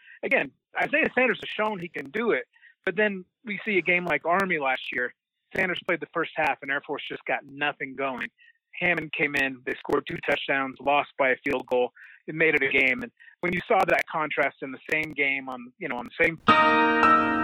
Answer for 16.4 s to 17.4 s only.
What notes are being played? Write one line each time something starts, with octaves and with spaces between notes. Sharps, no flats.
A#3 D#4 A#4 D#5 D#6
E6